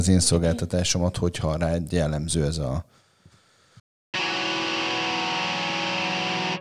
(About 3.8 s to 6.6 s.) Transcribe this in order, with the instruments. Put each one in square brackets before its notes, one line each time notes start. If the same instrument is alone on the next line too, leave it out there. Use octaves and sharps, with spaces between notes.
[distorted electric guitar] E3 F#3